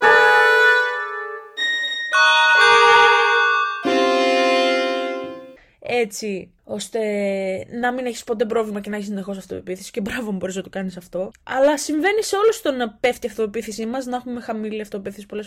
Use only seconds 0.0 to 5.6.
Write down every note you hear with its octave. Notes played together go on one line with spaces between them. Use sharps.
G#4 A4 B4 D5
A#6
D#5 A#5 C#6 F#6
G#4 A#4 C#6 D6 G6
C4 C#4 E4 F4 G4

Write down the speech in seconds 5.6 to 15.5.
έτσι ώστε να μην έχεις ποτέ πρόβλημα και να έχεις συνεχώς αυτοπεποίθηση. Και μπράβο, μπορείς να το κάνεις αυτό. Αλλά συμβαίνει σε όλους το να πέφτει η αυτοπεποίθησή μας, να έχουμε χαμηλή αυτοπεποίθηση πολλές